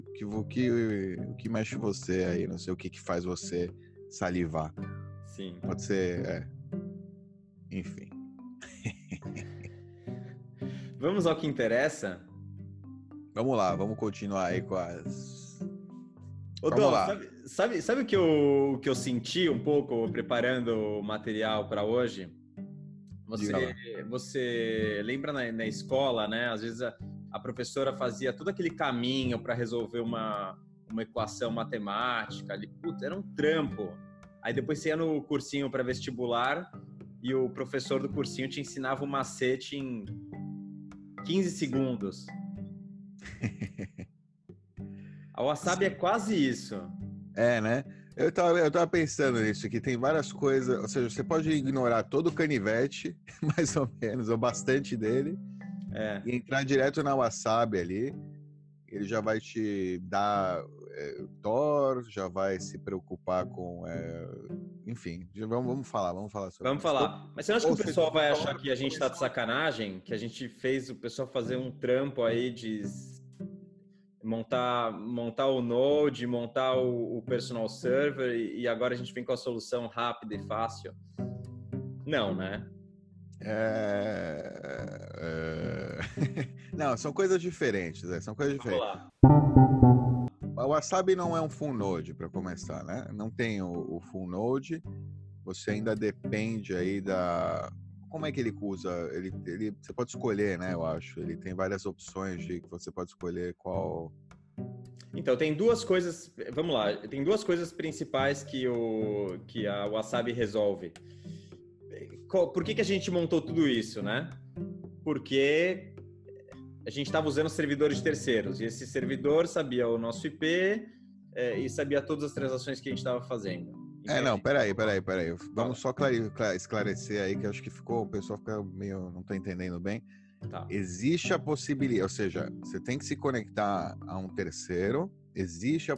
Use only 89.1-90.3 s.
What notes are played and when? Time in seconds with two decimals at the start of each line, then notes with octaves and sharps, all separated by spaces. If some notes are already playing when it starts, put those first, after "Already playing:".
89.23 C3
89.29 D3
89.56 C3
89.82 B2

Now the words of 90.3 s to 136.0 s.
O Wasabi não é um full node para começar, né? Não tem o, o full node. Você ainda depende aí da como é que ele usa? Ele, ele, você pode escolher, né? Eu acho. Ele tem várias opções de que você pode escolher qual então, tem duas coisas, vamos lá, tem duas coisas principais que, o, que a Wasabi resolve. Por que, que a gente montou tudo isso, né? Porque a gente estava usando servidores terceiros e esse servidor sabia o nosso IP é, e sabia todas as transações que a gente estava fazendo. É, não, peraí, peraí, peraí. Vamos só esclarecer aí, que acho que ficou, o pessoal fica meio, não está entendendo bem. Tá. Existe a possibilidade, ou seja, você tem que se conectar a um terceiro, existe a